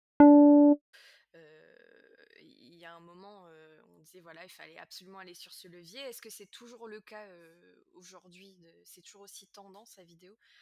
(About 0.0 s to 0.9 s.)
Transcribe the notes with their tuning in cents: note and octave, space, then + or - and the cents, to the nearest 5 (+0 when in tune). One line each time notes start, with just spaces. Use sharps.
D4 -15